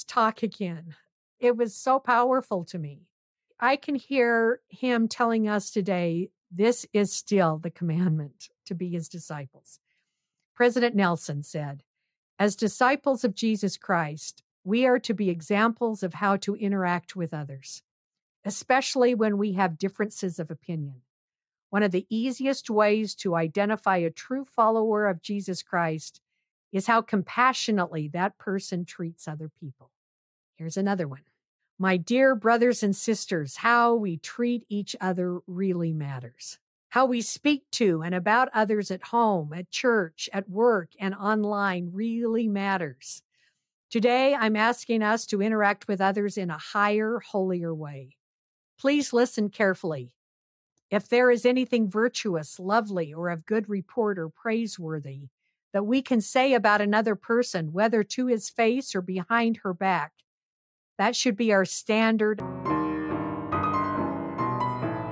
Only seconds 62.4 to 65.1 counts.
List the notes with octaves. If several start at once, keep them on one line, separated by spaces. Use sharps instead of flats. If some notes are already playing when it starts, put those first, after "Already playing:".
Already playing: E2 C3 F#3
D#2 D#3 G3 C6
A1 G2 D#3 G3
G1 G2 D#3 G3 D#6
D#6
C6
C6
F#1 F#2 E3 G3
C2 B2 G3 C6
B5
B1 A2 E3